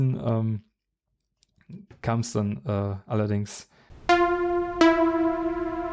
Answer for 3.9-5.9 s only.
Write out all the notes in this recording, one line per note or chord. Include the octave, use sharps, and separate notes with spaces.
F4
E4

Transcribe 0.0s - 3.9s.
Ähm, kam es dann äh, allerdings